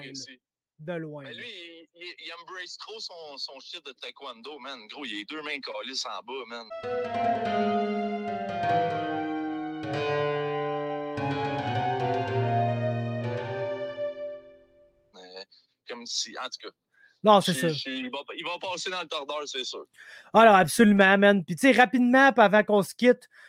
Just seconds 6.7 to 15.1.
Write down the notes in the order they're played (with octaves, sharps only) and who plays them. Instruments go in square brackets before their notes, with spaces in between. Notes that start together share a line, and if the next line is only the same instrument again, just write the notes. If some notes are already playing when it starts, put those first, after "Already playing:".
Already playing: [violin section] E5
[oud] B3
A#3
C4
A#3
A3
[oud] G#3 [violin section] F5
[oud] G3
F3
D#3
E3
D#3
[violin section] G5
F#5
[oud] C#3
D3
[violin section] G5
[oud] C#3 [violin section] G#5
[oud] D3
C#3
[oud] C3 [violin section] F#5
[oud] B2
C3
[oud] B2 [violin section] F5
[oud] C3
A#2
[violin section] D#5
[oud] B2 [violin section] D5
[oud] C3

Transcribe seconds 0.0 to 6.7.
là, de loin. Lui, il, embrace trop son, son shit de taekwondo, man. Gros, il a deux mains calisses en bas, man.